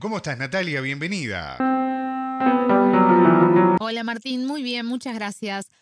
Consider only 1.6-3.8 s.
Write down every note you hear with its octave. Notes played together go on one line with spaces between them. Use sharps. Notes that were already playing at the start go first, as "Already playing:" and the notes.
Already playing: C4
C4
B3
G3
F#3
F3
E3
F3
F#3